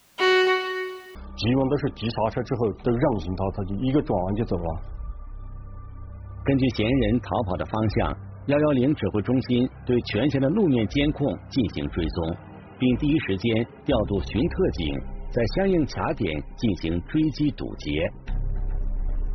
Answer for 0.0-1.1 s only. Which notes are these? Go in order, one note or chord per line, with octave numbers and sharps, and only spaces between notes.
F#4